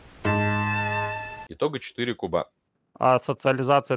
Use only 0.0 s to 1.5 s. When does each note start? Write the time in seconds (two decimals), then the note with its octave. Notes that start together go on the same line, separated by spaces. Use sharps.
0.25 G#2 A5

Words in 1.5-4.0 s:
Итого 4 куба. А социализация